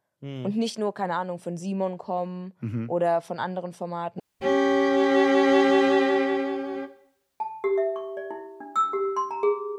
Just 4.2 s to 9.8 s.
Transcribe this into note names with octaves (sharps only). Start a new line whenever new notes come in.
C#4 G4
A5
G4
E5
C#6
D5
E4
D4
E6
G4
C6
A#5
G#4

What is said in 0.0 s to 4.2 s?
Mhm. Und nicht nur, keine Ahnung, von Simon kommen oder von anderen Formaten.